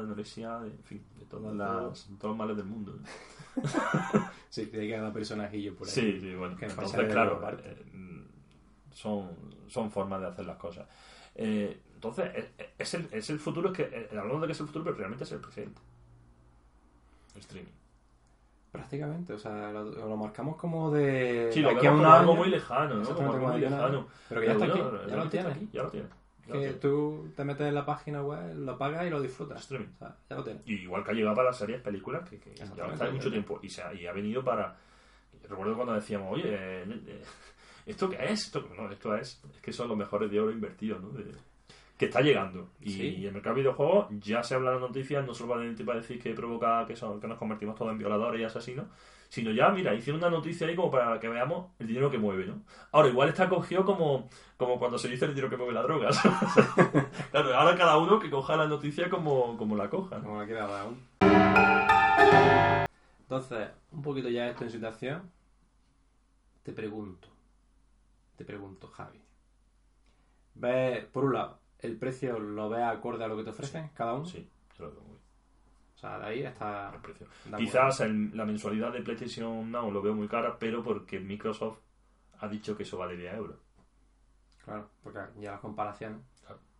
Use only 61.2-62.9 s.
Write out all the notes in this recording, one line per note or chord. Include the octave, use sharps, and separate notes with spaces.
D2 G#2 G3
A4 G5 F6 D#7
G5 A5 D#6 A6
F4 G4 G#4 G#5 A6
G#1 F4 G4